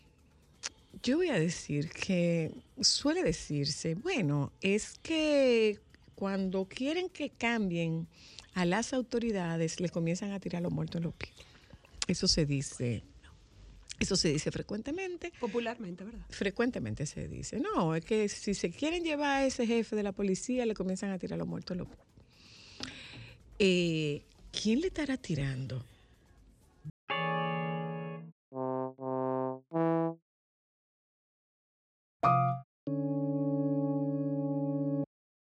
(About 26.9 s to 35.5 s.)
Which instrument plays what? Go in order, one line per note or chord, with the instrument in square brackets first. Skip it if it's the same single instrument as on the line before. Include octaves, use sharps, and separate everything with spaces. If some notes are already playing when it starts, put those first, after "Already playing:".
[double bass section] D3 E3 A#3 [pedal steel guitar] G#4 C#5 D5
[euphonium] C3
C3
E3
[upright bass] C3 F3 [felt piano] F5 D6 D#6
[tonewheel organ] D3 C#4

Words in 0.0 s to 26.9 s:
yo voy a decir que suele decirse, bueno, es que cuando quieren que cambien a las autoridades, le comienzan a tirar los muertos en los pies. Eso se dice, eso se dice frecuentemente. Popularmente, ¿verdad? Frecuentemente se dice, no, es que si se quieren llevar a ese jefe de la policía, le comienzan a tirar los muertos en los pies. Eh, ¿Quién le estará tirando